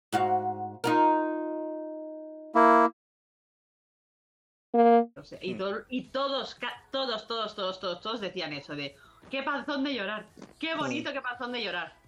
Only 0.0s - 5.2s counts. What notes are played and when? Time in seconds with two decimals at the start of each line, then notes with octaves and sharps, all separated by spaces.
0.12 G#2 F#4 F5
0.84 D#4 F4 A#4
2.55 A#3 E4
4.74 A#3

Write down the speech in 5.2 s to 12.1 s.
O sea, y, to- y todos, todos, todos, todos, todos, todos decían eso de qué panzón de llorar, qué bonito, qué panzón de llorar.